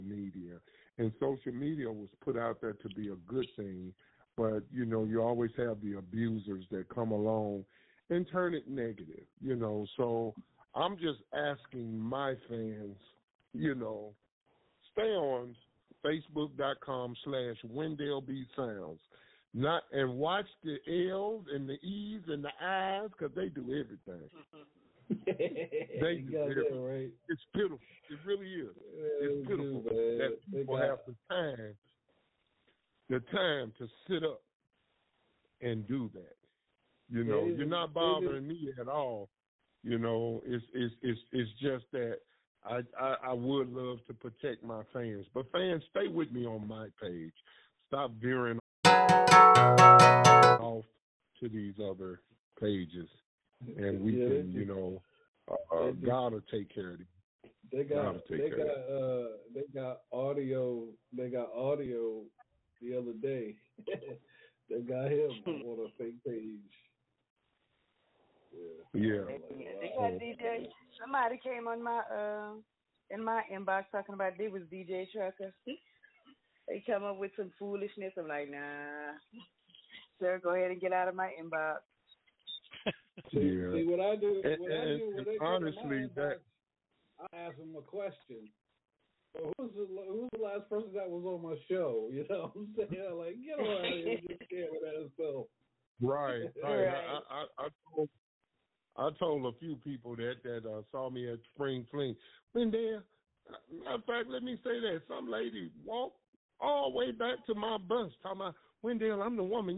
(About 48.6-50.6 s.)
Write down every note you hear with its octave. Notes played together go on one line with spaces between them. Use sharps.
F#3 G#4 B4
F#3
F#3 A4 B4 C#5
B2
F#3 C#5 E5
F#3 B4 D#5
F#3 A4 C#5
B4